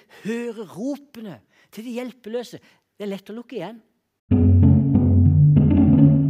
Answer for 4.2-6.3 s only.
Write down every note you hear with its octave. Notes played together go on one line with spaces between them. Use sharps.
F#2 G#3 B3
C#3 A3 C#4
F#2 G#3 B3
D3
F2 G#3 B3
D4
A3 C#4
D3
B3
A3 C#4